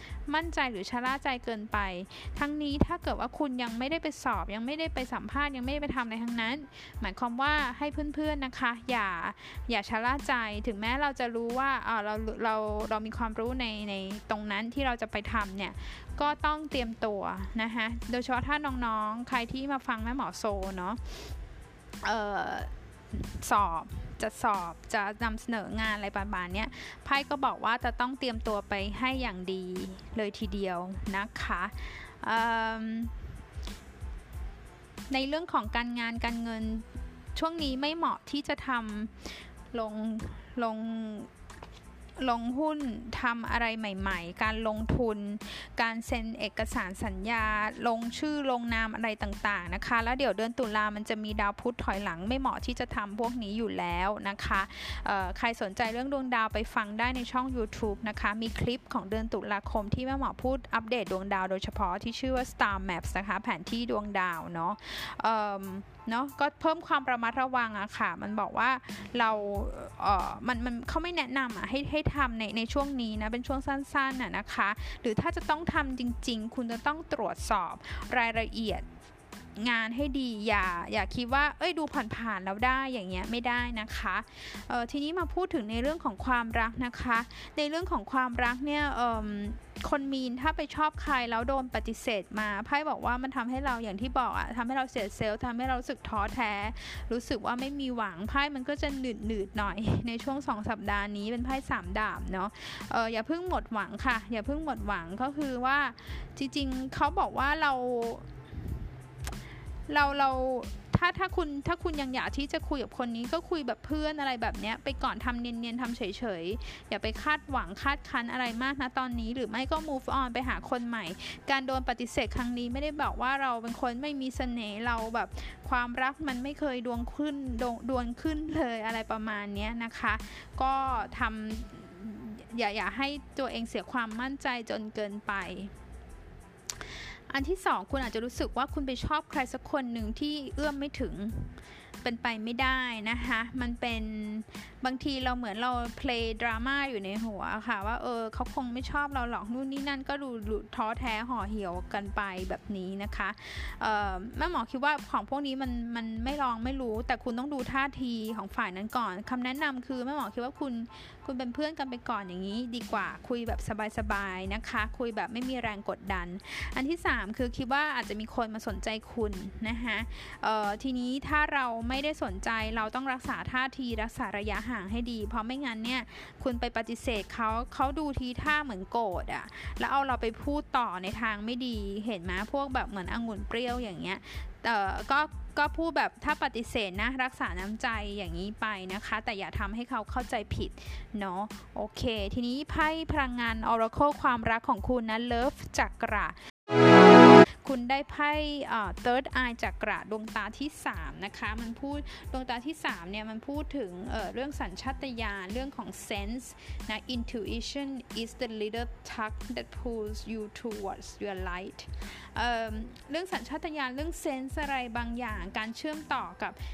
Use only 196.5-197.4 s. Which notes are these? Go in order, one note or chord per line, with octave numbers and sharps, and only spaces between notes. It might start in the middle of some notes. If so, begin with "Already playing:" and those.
B2 F#3 E4 G#4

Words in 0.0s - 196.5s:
มั่นใจหรือชะล่าใจเกินไปทั้งนี้ถ้าเกิดว่าคุณยังไม่ได้ไปสอบ ยังไม่ได้ไปสัมภาษณ์ยังไม่ได้ไปทำอะไรทั้งนั้นหมายความว่าให้เพื่อนๆนะคะ อย่าอย่าชะล่าใจถึงแม้เราจะรู้ว่าเออเราเราเรามีความรู้ในในตรงนั้นที่เราจะไปทำเนี่ยก็ต้องเตรียมตัวนะคะโดยเฉพาะถ้าน้องๆ ใครที่มาฟังแม่หมอโซเนาะสอบจะสอบจะนำเสนองานอะไรประมาณนี้ไพ่ก็บอกว่าจะต้องเตรียมตัวไปให้อย่างดีเลยทีเดียวนะคะในเรื่องของการงานการเงินช่วงนี้ไม่เหมาะที่จะทำลงลงลงหุ้นทำอะไรใหม่ ๆ การลงทุนการเซ็นเอกสารสัญญาลงชื่อลงนามอะไรต่างๆนะคะ แล้วเดี๋ยวเดือนตุลามันจะมีดาวพุธถอยหลังไม่เหมาะที่จะทำพวกนี้อยู่แล้วนะคะ ใครสนใจเรื่องดวงดาวไปฟังได้ในช่อง YouTube นะคะ มีคลิปของเดือนตุลาคมที่แม่หมอพูดอัปเดตดวงดาวโดยเฉพาะที่ชื่อว่า Star Maps นะคะ แผนที่ดวงดาวเนาะ เนาะก็เพิ่มความระมัดระวังอะค่ะ มันบอกว่าเราเออมันมันเขาไม่แนะนำอะให้ให้ทำในในช่วงนี้นะเป็นช่วงสั้นๆน่ะนะคะหรือถ้าจะต้องทำจริง ๆ คุณจะต้องตรวจสอบรายละเอียดงานให้ดีอย่าอย่าคิดว่าเอ้ยดูผ่านๆแล้วได้อย่างเงี้ยไม่ได้นะคะเออทีนี้มาพูดถึงในเรื่องของความรักนะคะในเรื่องของความรักเนี่ยเออคนมีนถ้าไปชอบใครแล้วโดนปฏิเสธมาไพ่บอกว่ามันทำให้เราอย่างที่บอกอะทำให้เราเสียเซลล์ทำให้เราสึกท้อแท้รู้สึกว่าไม่มีหวังไพ่มันก็จะหนืดหนืดหน่อยในช่วงสองสัปดาห์นี้เป็นไพ่สามดาบเนาะเอออย่าเพิ่งหมดหวังค่ะ อย่าเพิ่งหมดหวังก็คือว่าจริงๆเขาบอกว่าเราเราเราถ้าถ้าคุณถ้าคุณยังอยากที่จะคุยกับคนนี้ก็คุยแบบเพื่อนอะไรแบบเนี้ยไปก่อนทำเนียนๆทำเฉ ยๆ อย่าไปคาดหวังคาดคันอะไรมากนะตอนนี้หรือไม่ก็ move on ไปหาคนใหม่ การโดนปฏิเสธครั้งนี้ไม่ได้บอกว่าเราเป็นคนไม่มีเสน่ห์เราแบบความรักมันไม่เคยดวงขึ้นดวงดวงขึ้นเลยอะไรประมาณนี้นะคะก็ทำอย่าอย่าให้ตัวเองเสียความมั่นใจจนเกินไปอันที่สองคุณอาจจะรู้สึกว่าคุณไปชอบใครสักคนหนึ่งที่เอื้อมไม่ถึงเป็นไปไม่ได้นะคะ มันเป็นบางทีเราเหมือนเราเพลย์ดราม่าอยู่ในหัวค่ะ ว่าเออเขาคงไม่ชอบเราหรอกนู่นนี่นั่นก็ดูท้อแท้ห่อเหี่ยวกันไปแบบนี้นะคะแม่หมอคิดว่าของพวกนี้มันมันไม่ลองไม่รู้ แต่คุณต้องดูท่าทีของฝ่ายนั้นก่อนคำแนะนำคือแม่หมอคิดว่าคุณคุณเป็นเพื่อนกันไปก่อนอย่างนี้ดีกว่าคุยแบบสบายๆนะคะ คุยแบบไม่มีแรงกดดัน อันที่3คือคิดว่าอาจจะมีคนมาสนใจคุณ นะคะทีนี้ถ้าเราไม่ได้สนใจเราต้องรักษาท่าทีรักษาระยะห่างให้ดี เพราะไม่งั้นเนี่ยคุณไปปฏิเสธเขาเขาดูทีท่าเหมือนโกรธอะแล้วเอาเราไปพูดต่อในทางไม่ดีเห็นไหมพวกแบบเหมือนองุ่นเปรี้ยวอย่างเงี้ยแต่ก็ก็พูดแบบถ้าปฏิเสธนะรักษาน้ำใจอย่างนี้ไปนะคะ แต่อย่าทำให้เขาเข้าใจผิดเนาะโอเค ทีนี้ไพ่พลังงาน Oracle ความรักของคุณนะ Love จักระ